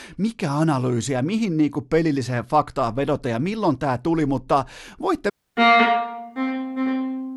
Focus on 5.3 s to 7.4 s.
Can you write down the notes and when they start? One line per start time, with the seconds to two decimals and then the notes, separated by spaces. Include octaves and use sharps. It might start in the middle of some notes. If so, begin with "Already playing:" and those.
5.57 A#3
6.36 C4
6.77 C4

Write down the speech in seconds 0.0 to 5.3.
mikä analyysi ja mihin niin kuin pelilliseen faktaan vedota ja milloin tämä tuli, mutta voitte